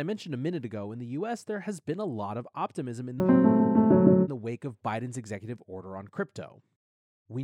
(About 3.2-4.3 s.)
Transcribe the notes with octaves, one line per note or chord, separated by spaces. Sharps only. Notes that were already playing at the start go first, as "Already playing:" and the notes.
Already playing: F#3
C4
A3
A3
A3
F#3
F#3